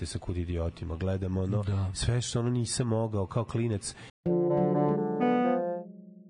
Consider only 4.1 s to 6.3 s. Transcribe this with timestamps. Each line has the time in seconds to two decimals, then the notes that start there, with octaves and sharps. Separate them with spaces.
4.26 D3 F3
4.49 D3
4.57 F#3
4.73 D3
4.89 G#3
4.97 D3
5.20 B3
5.44 F3